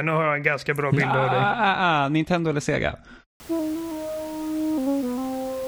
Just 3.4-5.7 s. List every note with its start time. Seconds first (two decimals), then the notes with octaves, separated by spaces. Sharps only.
3.49 E4
3.59 D#4
3.75 E4
3.91 D#4
4.78 C4
4.86 C#4
5.02 B3
5.18 C4